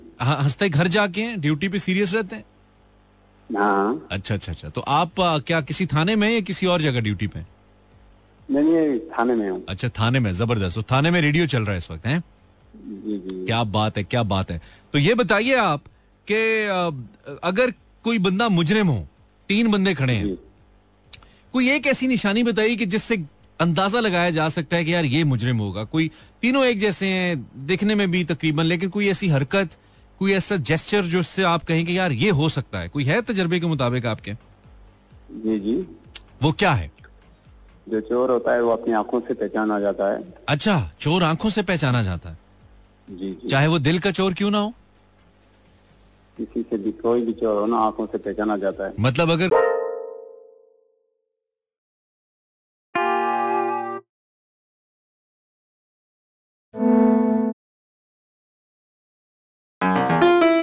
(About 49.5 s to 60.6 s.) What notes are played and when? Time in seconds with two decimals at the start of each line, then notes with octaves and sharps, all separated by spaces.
49.51 A4 A#4 C5 D#5 F5 A#5
52.95 A#2 F4 G4 G#5
56.78 A3 B3
59.81 F#2
59.96 C2
60.09 E2
60.21 F4
60.41 E4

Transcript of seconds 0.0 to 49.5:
हाँ, हंसते घर जाके हैं ड्यूटी पे सीरियस रहते हैं हाँ अच्छा अच्छा अच्छा तो आप आ, क्या किसी थाने में या किसी और जगह ड्यूटी पे हैं? मैं ये थाने में हूँ अच्छा थाने में जबरदस्त तो थाने में रेडियो चल रहा है इस वक्त है जी जी क्या बात है क्या बात है तो ये बताइए आप कि आ, अगर कोई बंदा मुजरिम हो तीन बंदे खड़े हैं जी कोई एक ऐसी निशानी बताइए कि जिससे अंदाज़ा लगाया जा सकता है कि यार ये मुजरिम होगा? कोई तीनों एक जैसे हैं दिखने में भी तकरीबन लेकिन कोई ऐसी हरकत कोई ऐसा जेस्चर जो उससे आप कहें कि यार ये हो सकता है? कोई है तजर्बे के मुताबिक आपके? जी जी। वो क्या है? जो चोर होता है वो अपनी आँखों से पहचाना जाता है। अच्छा चोर आँखों से पहचाना जाता है। जी जी। चाहे वो दिल का चोर क्यों ना हो? किसी से भी कोई भी चोर हो ना आँखों से पहचाना जाता है। मतलब अगर